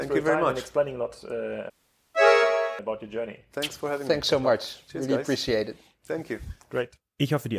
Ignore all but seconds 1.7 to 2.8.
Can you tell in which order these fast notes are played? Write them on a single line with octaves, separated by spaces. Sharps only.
E5 C#5 G#4 A#4 C#6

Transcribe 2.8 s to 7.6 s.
about your journey. Thanks for having Thanks me. so much. Cheers, really guys. appreciate it. Thank you. Great. Ich hoffe, die